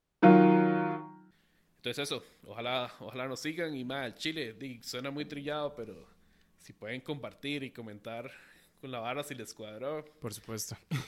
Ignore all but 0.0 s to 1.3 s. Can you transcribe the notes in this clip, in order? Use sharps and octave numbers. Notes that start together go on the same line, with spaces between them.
D#3 F#3 F4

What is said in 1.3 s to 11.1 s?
Entonces eso, ojalá, ojalá nos sigan y más, Chile, di, suena muy trillado, pero si pueden compartir y comentar con la vara si les cuadró, Por supuesto.